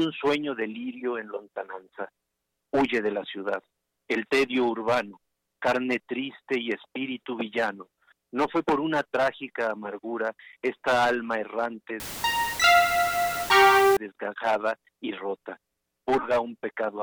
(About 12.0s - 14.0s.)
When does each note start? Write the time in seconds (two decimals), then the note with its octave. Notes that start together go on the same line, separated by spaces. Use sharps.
12.24 A#5
12.59 F5 E6 B6
13.50 G4 A#5 C#6 F6